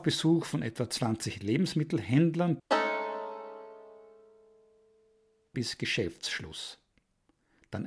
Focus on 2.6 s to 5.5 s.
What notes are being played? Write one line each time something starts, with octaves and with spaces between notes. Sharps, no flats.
G#3 A3 C#4 D#4 A4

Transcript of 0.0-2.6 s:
Besuch von etwa 20 Lebensmittelhändlern